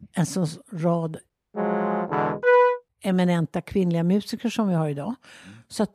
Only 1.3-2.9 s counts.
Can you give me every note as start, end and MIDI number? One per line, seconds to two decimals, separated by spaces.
1.55 2.02 53
1.55 2.02 54
1.55 2.02 56
2.09 2.32 40
2.09 2.32 47
2.09 2.32 50
2.09 2.32 52
2.09 2.32 56
2.42 2.71 71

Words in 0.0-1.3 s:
en sån rad